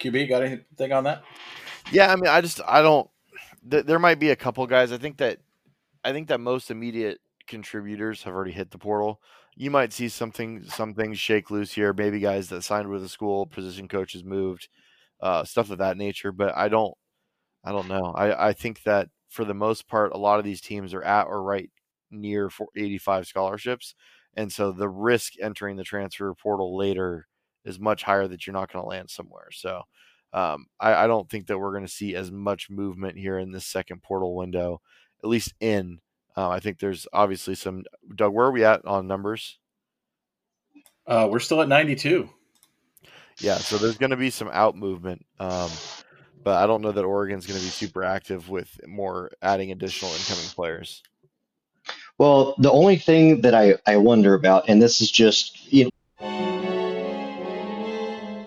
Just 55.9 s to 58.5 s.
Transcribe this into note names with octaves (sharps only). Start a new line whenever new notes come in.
G#3 D#4 F#4 C5 F#5 A5
F#3
F#3 F#4 A4 C#5 E5
G#3 C#4 G#4 C5
F#3 A3 D#4 G#4
G#3
A3 G#4 C5 E5 A5
G#3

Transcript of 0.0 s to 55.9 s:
QB, got anything on that? Yeah, I mean, I just I don't. Th- there might be a couple guys. I think that I think that most immediate contributors have already hit the portal you might see something some things shake loose here. Maybe guys that signed with the school, position coaches moved, uh, stuff of that nature. But I don't I don't know. I, I think that for the most part, a lot of these teams are at or right near 85 scholarships. And so the risk entering the transfer portal later is much higher that you're not going to land somewhere. So um, I, I, don't think that we're going to see as much movement here in this second portal window, at least in. Uh, I think there's obviously some. Doug, where are we at on numbers? Uh, we're still at 92. Yeah, so there's going to be some out movement. Um, but I don't know that Oregon's going to be super active with more adding additional incoming players. Well, the only thing that I, I wonder about, and this is just, you know,